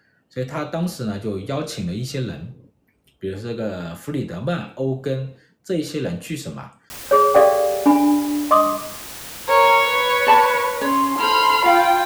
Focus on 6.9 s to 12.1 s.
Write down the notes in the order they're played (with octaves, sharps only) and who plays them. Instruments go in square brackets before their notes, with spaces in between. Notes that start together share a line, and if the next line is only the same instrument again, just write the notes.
[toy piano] G#4 C#5
G4 A4 D5 E5 F5 G5
D4 G#5 B5
D#5 C6 D6 D#6
[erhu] A#4 [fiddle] C#5
[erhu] B4
[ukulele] D5 A5 B5
[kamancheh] C#4 C6 [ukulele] C#5
[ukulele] E4 C5 [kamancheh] A4 F6 [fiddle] B5 [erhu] C6
[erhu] F4 [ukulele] F5 [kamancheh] G5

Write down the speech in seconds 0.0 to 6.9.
所以他当时呢就邀请了一些人，比如这个弗里德曼、欧根这一些人去什么？